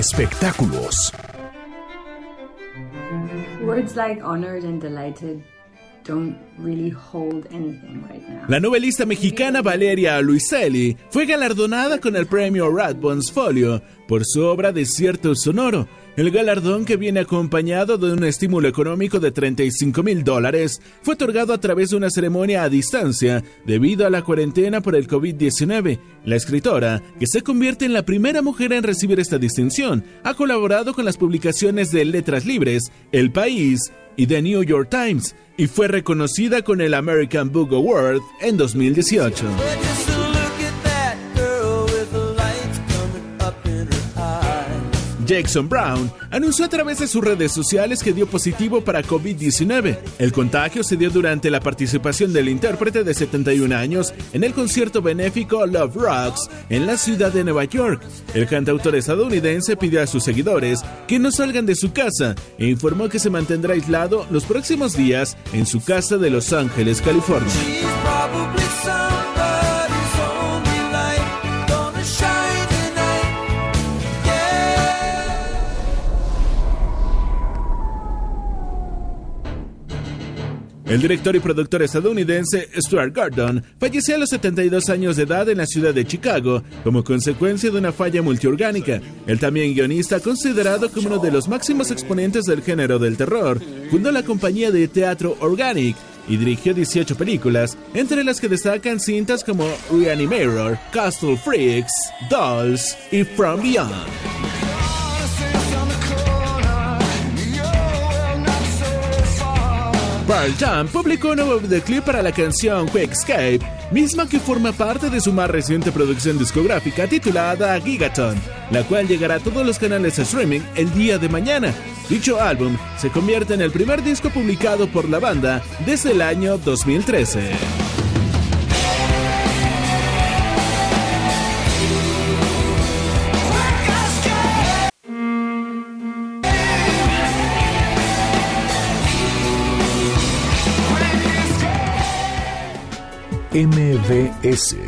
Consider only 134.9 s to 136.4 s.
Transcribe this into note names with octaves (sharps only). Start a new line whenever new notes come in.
A#3
A#3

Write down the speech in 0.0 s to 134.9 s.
espectáculos. Words like honored and delighted La novelista mexicana Valeria Luiselli fue galardonada con el premio Radbones Folio por su obra Desierto Sonoro. El galardón, que viene acompañado de un estímulo económico de 35 mil dólares, fue otorgado a través de una ceremonia a distancia debido a la cuarentena por el COVID-19. La escritora, que se convierte en la primera mujer en recibir esta distinción, ha colaborado con las publicaciones de Letras Libres, El País y The New York Times, y fue reconocida con el American Book Award en 2018. Jackson Brown anunció a través de sus redes sociales que dio positivo para COVID-19. El contagio se dio durante la participación del intérprete de 71 años en el concierto benéfico Love Rocks en la ciudad de Nueva York. El cantautor estadounidense pidió a sus seguidores que no salgan de su casa e informó que se mantendrá aislado los próximos días en su casa de Los Ángeles, California. El director y productor estadounidense Stuart Gordon falleció a los 72 años de edad en la ciudad de Chicago como consecuencia de una falla multiorgánica. El también guionista, considerado como uno de los máximos exponentes del género del terror, fundó la compañía de teatro Organic y dirigió 18 películas, entre las que destacan cintas como Reanimator, Castle Freaks, Dolls y From Beyond. Pearl Jam publicó un nuevo videoclip para la canción Quick Escape, misma que forma parte de su más reciente producción discográfica titulada Gigaton, la cual llegará a todos los canales de streaming el día de mañana. Dicho álbum se convierte en el primer disco publicado por la banda desde el año 2013.